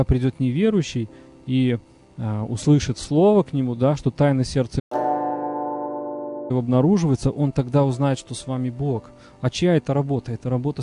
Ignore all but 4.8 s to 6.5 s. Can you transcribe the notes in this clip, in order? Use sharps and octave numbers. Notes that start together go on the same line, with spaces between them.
B2 D3 F3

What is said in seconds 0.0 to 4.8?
придет неверующий, и услышит слово к нему, да, что тайна сердца